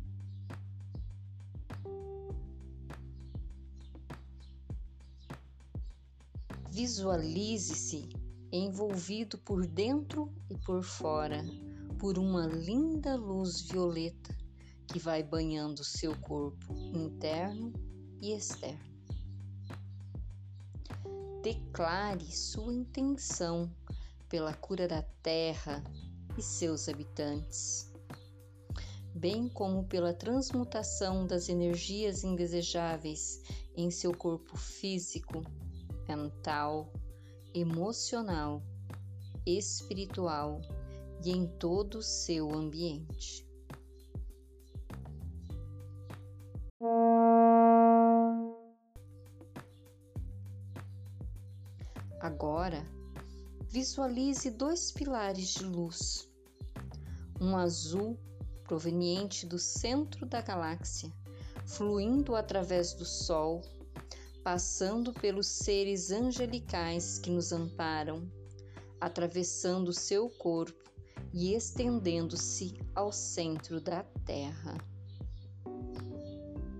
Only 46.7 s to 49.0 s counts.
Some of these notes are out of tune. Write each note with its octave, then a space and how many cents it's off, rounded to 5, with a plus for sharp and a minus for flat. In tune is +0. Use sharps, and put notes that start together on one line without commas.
A#3 -25